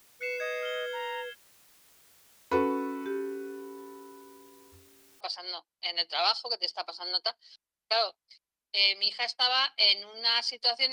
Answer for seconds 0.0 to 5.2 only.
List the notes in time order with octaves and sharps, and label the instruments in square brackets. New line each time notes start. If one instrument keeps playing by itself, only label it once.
[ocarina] B4 [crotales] F#6 C7 E7 [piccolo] C#7
[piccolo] D#5 [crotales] G#6 C#7
[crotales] F6 G7
[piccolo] A#5
[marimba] C#4 [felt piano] F#4 A4 B4
[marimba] G4